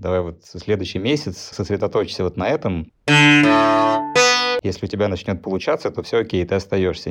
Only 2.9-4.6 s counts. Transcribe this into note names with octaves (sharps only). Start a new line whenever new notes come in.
D3
A2
B3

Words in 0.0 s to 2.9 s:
Давай вот следующий месяц сосредоточься вот на этом.